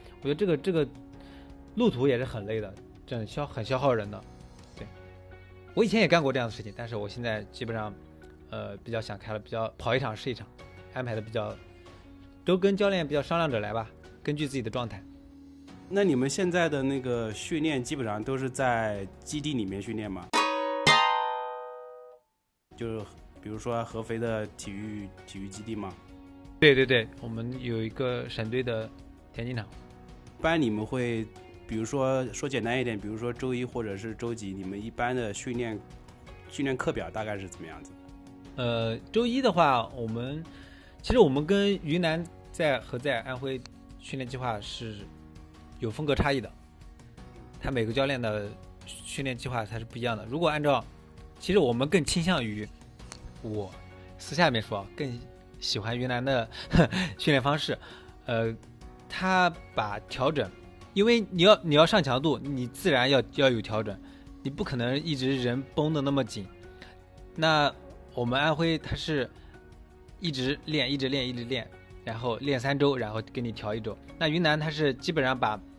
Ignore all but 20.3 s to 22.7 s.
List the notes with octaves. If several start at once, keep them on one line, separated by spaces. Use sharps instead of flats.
D#4 B4 C#5
B4 D#5 G5 A5 A#5 C6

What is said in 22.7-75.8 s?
就是比如说合肥的体育体育基地吗？对对对，我们有一个省队的田径场。一般你们会，比如说说简单一点，比如说周一或者是周几，你们一般的训练训练课表大概是怎么样子？呃，周一的话，我们其实我们跟云南在和在安徽训练计划是有风格差异的，他每个教练的训练计划它是不一样的。如果按照，其实我们更倾向于我私下面说，更喜欢云南的训练方式。呃，他把调整，因为你要你要上强度，你自然要要有调整，你不可能一直人绷得那么紧。那我们安徽它是一直练，一直练，一直练，然后练三周，然后给你调一周。那云南它是基本上把